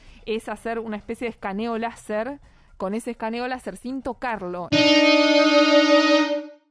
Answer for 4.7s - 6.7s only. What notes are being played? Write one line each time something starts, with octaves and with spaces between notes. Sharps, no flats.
D4 D#4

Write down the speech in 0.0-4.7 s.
es hacer una especie de escaneo láser con ese escaneo láser sin tocarlo.